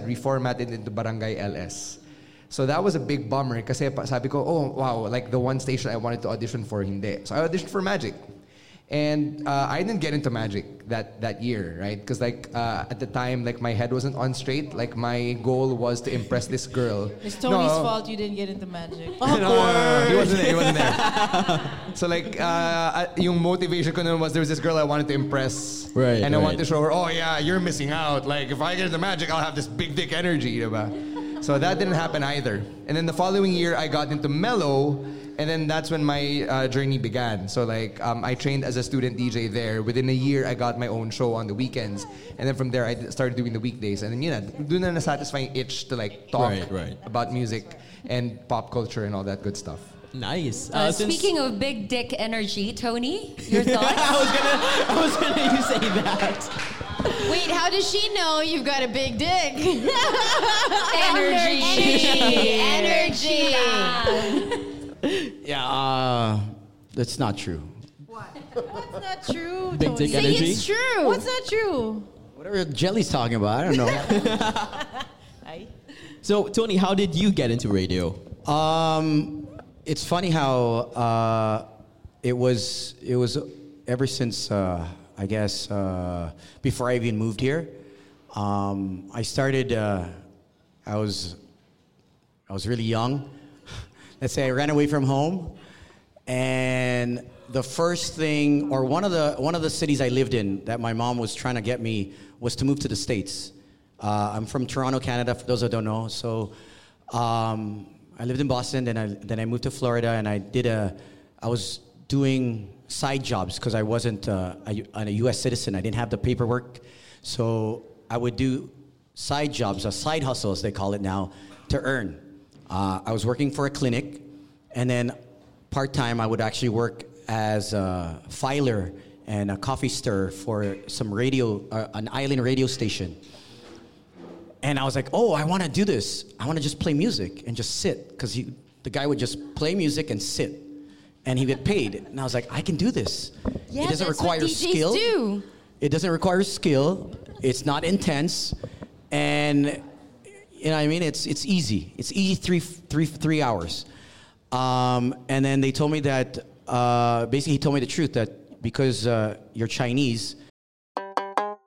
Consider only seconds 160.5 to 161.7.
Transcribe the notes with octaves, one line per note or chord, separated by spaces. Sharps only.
G3
G3
G#3